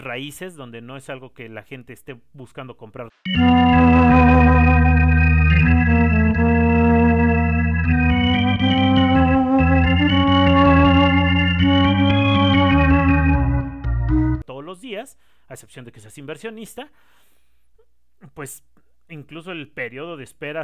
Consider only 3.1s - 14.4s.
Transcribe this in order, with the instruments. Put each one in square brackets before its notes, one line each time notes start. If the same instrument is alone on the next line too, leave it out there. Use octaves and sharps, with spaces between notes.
[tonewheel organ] F#3
[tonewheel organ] F2 F3 [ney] B3
[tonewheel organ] E2 E3
D#2 D#3
F3
[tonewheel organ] E2 E3 [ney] B3
[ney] A#3
A3
[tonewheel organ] E2 E3 [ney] A#3
[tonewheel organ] D#2 D#3 [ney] B3
[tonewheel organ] F#2 F#3
G2 G3
[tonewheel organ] G2 G3 [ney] C4
[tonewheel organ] F#3
G2 G3
F#2 F#3
E2 E3
E2 E3
F2 F3
[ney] D4
[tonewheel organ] F#2 F#3 [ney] C#4
[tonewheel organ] F#2 F#3
F2 F3
E2 E3
F2 F3
[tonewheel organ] F#2 F#3 [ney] C#4
[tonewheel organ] G2 G3
[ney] C#4
[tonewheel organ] G#2 G#3
G2 G3
F#2 F#3
D#2 D#3
E2 E3
D#2 D#3
B1 B2
A#1 A#2
[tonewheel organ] B1 B2 [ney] D#4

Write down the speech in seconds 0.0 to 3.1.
raíces, donde no es algo que la gente esté buscando comprar